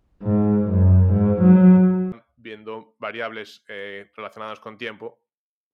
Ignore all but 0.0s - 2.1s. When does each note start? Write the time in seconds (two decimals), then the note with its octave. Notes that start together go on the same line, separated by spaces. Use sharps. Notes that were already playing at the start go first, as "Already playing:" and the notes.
0.23 G#2
0.68 F#2
1.11 G#2
1.41 F#3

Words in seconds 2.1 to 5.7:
viendo variables eh, relacionadas con tiempo,